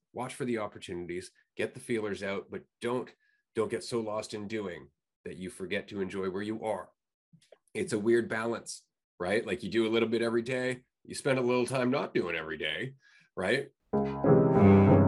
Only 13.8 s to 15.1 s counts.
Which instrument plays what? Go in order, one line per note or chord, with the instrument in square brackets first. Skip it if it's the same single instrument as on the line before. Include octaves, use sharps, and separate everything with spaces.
[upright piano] C#2
C3 E3 G#3 C#4
[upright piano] C#2 [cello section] G2
[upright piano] C3 E3 G#3 C#4